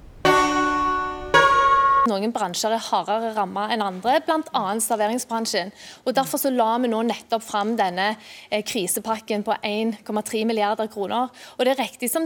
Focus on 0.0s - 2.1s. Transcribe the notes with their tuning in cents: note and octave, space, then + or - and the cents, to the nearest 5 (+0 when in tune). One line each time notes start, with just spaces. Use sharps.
D4 +10 F#4 +0
A#4 +25 C#5 -20